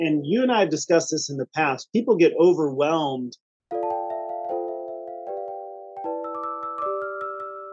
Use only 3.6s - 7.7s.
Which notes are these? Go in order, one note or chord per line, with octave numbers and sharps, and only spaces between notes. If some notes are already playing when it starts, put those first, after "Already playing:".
F4 A4 D5 F5
A5
G5
E5
F5
F5
F4 A4 C5 G5
E5
E5
F5
G4 B4 D5 G5
F5
G5
G5
E4 B4 D5 A5
E6
D6
E6
E6
D6
G4 D5 E6
F6
E6
E6